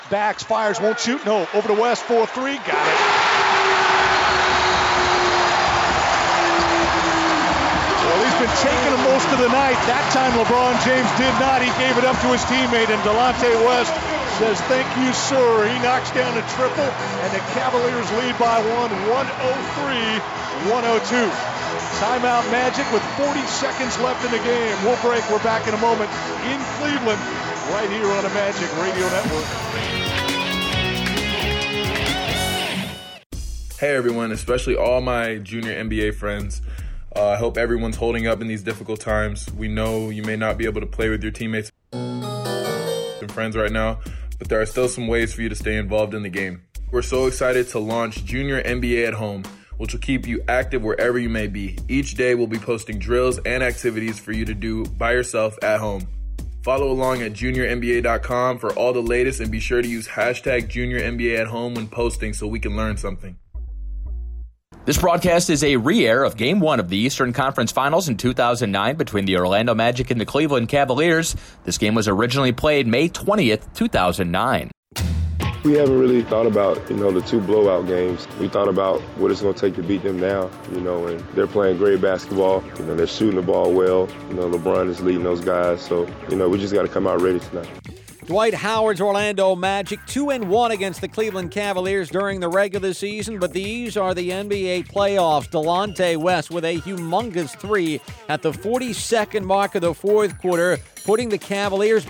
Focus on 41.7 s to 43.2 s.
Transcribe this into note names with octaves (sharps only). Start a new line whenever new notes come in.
B1 B2
G#3 D#6
D#4 F4 G4 B4 D5
A1 A3 A#4 D5 F#5 D6
A#4 C5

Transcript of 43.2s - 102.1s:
and friends right now, but there are still some ways for you to stay involved in the game. We're so excited to launch Junior NBA at Home, which will keep you active wherever you may be. Each day, we'll be posting drills and activities for you to do by yourself at home. Follow along at juniornba.com for all the latest and be sure to use hashtag juniornba at home when posting so we can learn something. This broadcast is a re air of Game 1 of the Eastern Conference Finals in 2009 between the Orlando Magic and the Cleveland Cavaliers. This game was originally played May 20th, 2009. We haven't really thought about, you know, the two blowout games. We thought about what it's going to take to beat them now, you know, and they're playing great basketball. You know, they're shooting the ball well. You know, LeBron is leading those guys. So, you know, we just got to come out ready tonight. Dwight Howard's Orlando Magic 2 and 1 against the Cleveland Cavaliers during the regular season, but these are the NBA playoffs. Delonte West with a humongous 3 at the 42nd mark of the fourth quarter putting the Cavaliers